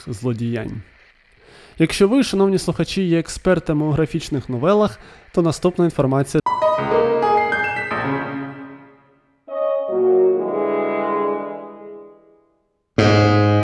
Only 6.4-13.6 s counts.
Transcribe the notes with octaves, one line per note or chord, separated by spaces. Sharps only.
B5
D#5
C#2
A#3
G#4
C7
G6
E7
B6
A#1
C#3
C#4 D#5
A#2 F#3 A#3 F#4
D3 E3 G3 G#3 G#4
G#2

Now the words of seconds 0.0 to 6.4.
злодіянь. Якщо ви, шановні слухачі, є експертами у графічних новелах, то наступна інформація